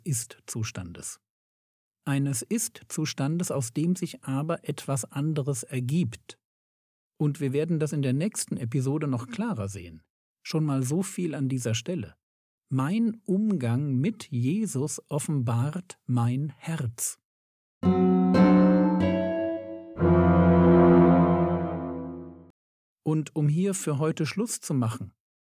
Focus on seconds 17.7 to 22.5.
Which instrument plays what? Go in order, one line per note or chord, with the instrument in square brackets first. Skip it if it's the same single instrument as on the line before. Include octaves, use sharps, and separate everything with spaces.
[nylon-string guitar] F#3 C4
F#3 D4 D#4 A4 C5
E4 C#5
[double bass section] F2 E3 F3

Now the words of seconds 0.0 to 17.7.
Ist-Zustandes. Eines Ist-Zustandes, aus dem sich aber etwas anderes ergibt. Und wir werden das in der nächsten Episode noch klarer sehen. Schon mal so viel an dieser Stelle. Mein Umgang mit Jesus offenbart mein Herz.